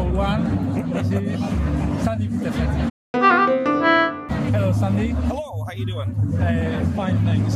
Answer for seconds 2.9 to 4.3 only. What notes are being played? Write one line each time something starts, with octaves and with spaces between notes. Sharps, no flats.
B3
G4
B3 F4
G4
C4
D4
E4